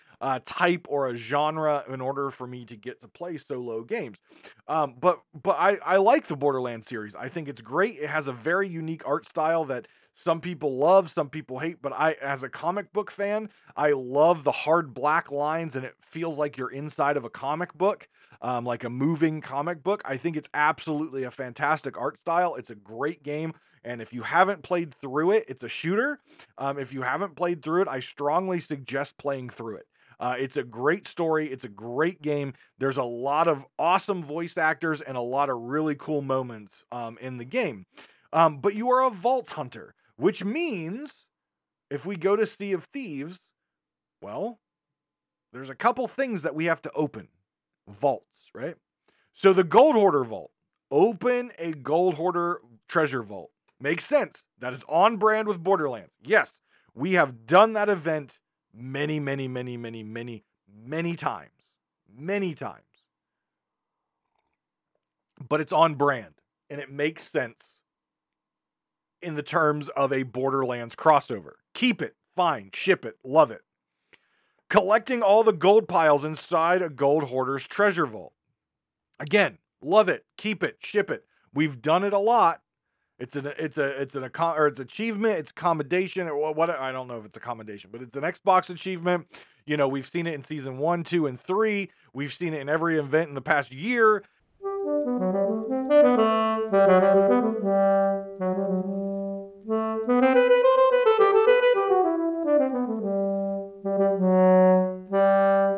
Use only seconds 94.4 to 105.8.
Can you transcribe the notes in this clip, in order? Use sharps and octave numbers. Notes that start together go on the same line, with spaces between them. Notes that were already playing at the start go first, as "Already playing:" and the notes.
G4
D4
B3
F#3
G3
A3
C4
D4
B3
A3
G3
F#3
G3
G3
B3
A3
G3
F#3
G3
F#3
G3
A3
B3
C4
B4
B4
C5
C5
B4
A4
G4
A4
B4
B4
G4
F#4
E4
E4
E4
D4
C4
B3
A3
G3
G3
G3
F#3
G3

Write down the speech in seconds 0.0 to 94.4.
uh, type or a genre in order for me to get to play solo games. Um, but but I, I like the Borderlands series. I think it's great. It has a very unique art style that some people love, some people hate, but I, as a comic book fan, I love the hard black lines and it feels like you're inside of a comic book, um, like a moving comic book. I think it's absolutely a fantastic art style. It's a great game. And if you haven't played through it, it's a shooter. Um, if you haven't played through it, I strongly suggest playing through it. Uh, it's a great story. It's a great game. There's a lot of awesome voice actors and a lot of really cool moments um, in the game. Um, but you are a vault hunter, which means if we go to Sea of Thieves, well, there's a couple things that we have to open vaults, right? So the Gold Hoarder Vault, open a Gold Hoarder treasure vault. Makes sense. That is on brand with Borderlands. Yes, we have done that event many, many, many, many, many, many times. Many times. But it's on brand and it makes sense in the terms of a Borderlands crossover. Keep it, fine, ship it, love it. Collecting all the gold piles inside a gold hoarder's treasure vault. Again, love it, keep it, ship it. We've done it a lot it's an it's a it's an or it's achievement. It's accommodation or what, what I don't know if it's accommodation, but it's an Xbox achievement. You know, we've seen it in season one, two, and three. We've seen it in every event in the past year.